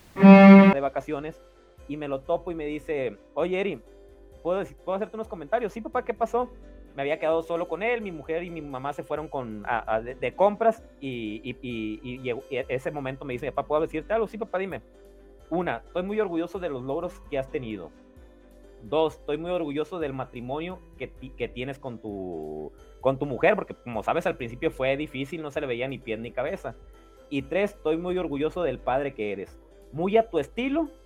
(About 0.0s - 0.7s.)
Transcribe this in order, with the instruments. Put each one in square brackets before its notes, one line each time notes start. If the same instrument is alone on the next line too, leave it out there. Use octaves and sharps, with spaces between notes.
[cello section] G3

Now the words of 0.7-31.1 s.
de vacaciones y me lo topo y me dice, oye Eri, ¿puedo, ¿puedo hacerte unos comentarios? Sí, papá, ¿qué pasó? Me había quedado solo con él, mi mujer y mi mamá se fueron con, de, compras y, y, y, y, ese momento me dice, papá, ¿puedo decirte algo? Sí, papá, dime. Una, estoy muy orgulloso de los logros que has tenido. Dos, estoy muy orgulloso del matrimonio que, que tienes con tu, con tu mujer, porque como sabes al principio fue difícil, no se le veía ni pie ni cabeza. Y tres, estoy muy orgulloso del padre que eres. Muy a tu estilo,